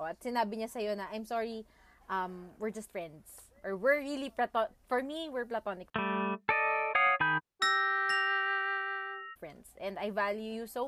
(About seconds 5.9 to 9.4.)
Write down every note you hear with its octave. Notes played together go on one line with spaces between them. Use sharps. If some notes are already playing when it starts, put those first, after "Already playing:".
G3 A3
A4 D5 D#5
C#5 F5 F#5 D#6
D#3 G#4 B5 G6
G4 E6 A#6
A#6 F7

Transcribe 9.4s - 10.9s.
friends. And I value you so